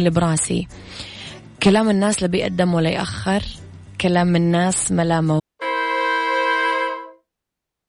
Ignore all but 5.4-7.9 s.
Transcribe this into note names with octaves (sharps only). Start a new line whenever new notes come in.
E4 A#4 C5